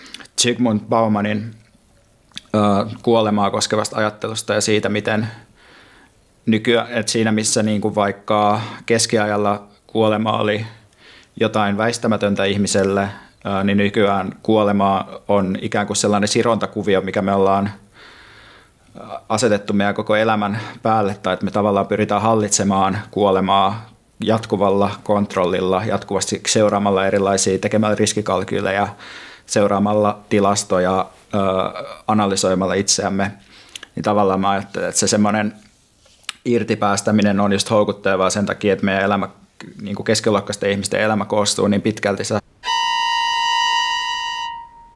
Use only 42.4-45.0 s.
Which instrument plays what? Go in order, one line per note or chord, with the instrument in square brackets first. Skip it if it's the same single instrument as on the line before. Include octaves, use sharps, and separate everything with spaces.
[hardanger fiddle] A#5 B5